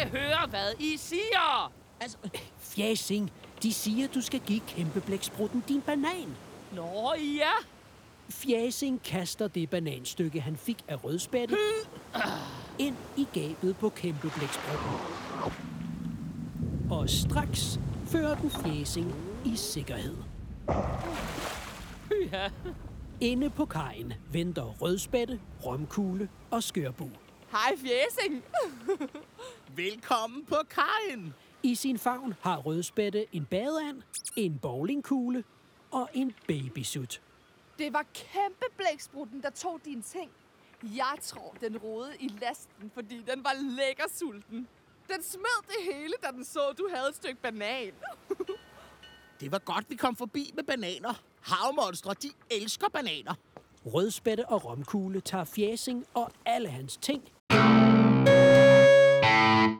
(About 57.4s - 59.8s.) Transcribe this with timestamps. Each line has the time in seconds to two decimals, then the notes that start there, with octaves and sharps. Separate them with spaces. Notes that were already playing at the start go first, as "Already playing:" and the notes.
57.50 C2 C3 A3 G#4
58.26 B2 C#5
58.55 C#3
59.23 A2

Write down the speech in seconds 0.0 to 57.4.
høre, hvad I siger. Altså, Fjasing, de siger, du skal give kæmpeblæksprutten din banan. Nå ja. Fjasing kaster det bananstykke, han fik af rødspætte, ind i gabet på kæmpeblæksprutten. Og straks fører den Fjasing i sikkerhed. ja. Inde på kajen venter rødspætte, romkugle og skørbu. Hej, Fjæsing! velkommen på kajen! I sin favn har rødspætte en badeand, en bowlingkugle og en babysuit. Det var kæmpe blæksprutten, der tog dine ting. Jeg tror, den rodede i lasten, fordi den var lækker sulten. Den smed det hele, da den så, du havde et stykke banan. Det var godt, vi kom forbi med bananer. Havmonstre, de elsker bananer. Rødspætte og romkugle tager Fjasing og alle hans ting